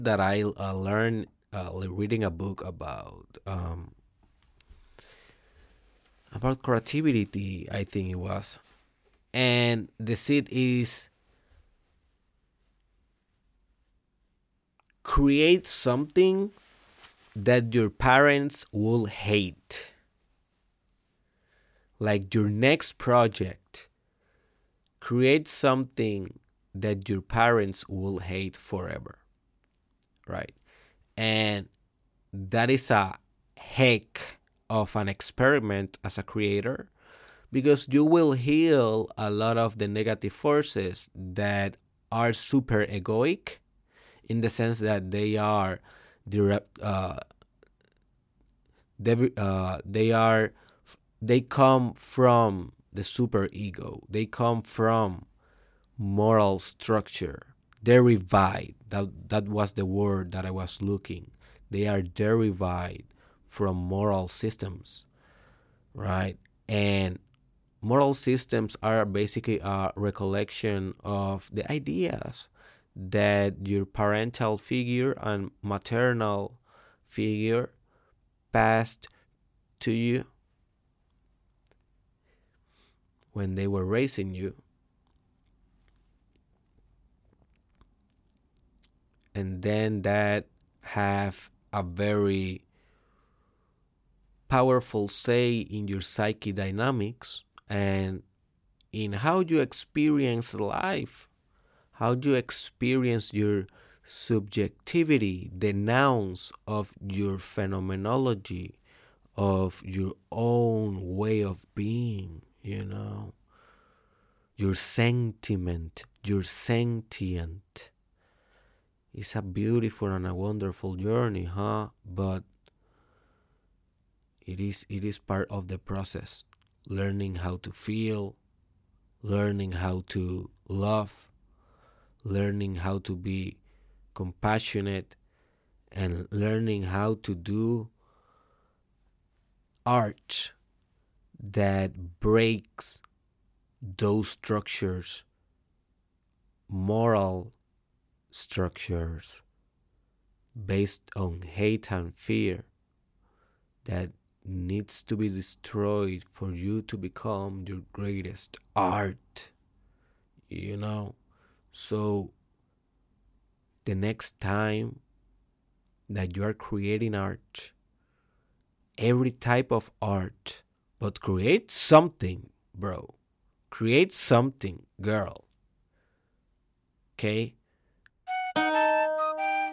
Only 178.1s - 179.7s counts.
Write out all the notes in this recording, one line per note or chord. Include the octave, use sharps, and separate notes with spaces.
F#5
D#4 F#5
A5
D#6
G5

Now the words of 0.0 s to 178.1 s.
that I uh, learned uh, reading a book about um, about creativity. I think it was, and the seed is create something that your parents will hate. Like your next project, create something that your parents will hate forever. Right? And that is a heck of an experiment as a creator because you will heal a lot of the negative forces that are super egoic in the sense that they are direct uh, they, uh, they are they come from the super ego. They come from moral structure. Derived that that was the word that i was looking. They are derived from moral systems right? And moral systems are basically a recollection of the ideas that your parental figure and maternal figure passed to you when they were raising you. And then that have a very powerful say in your psyche dynamics and in how you experience life how you experience your subjectivity, the nouns of your phenomenology, of your own way of being, you know? Your sentiment, your sentient. It's a beautiful and a wonderful journey, huh? But it is it is part of the process. Learning how to feel, learning how to love, learning how to be compassionate and learning how to do art that breaks those structures, moral structures based on hate and fear that needs to be destroyed for you to become your greatest art. You know? So the next time that you are creating art, every type of art, but create something, bro. Create something, girl. Okay?